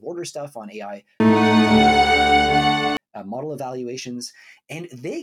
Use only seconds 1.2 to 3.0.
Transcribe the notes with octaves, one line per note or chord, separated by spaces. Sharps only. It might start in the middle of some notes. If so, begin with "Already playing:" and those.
Already playing: A2 A3 D#4
F#5
D2 D3 G3
D3 A3 D4 F#5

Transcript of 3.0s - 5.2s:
uh, model evaluations. And they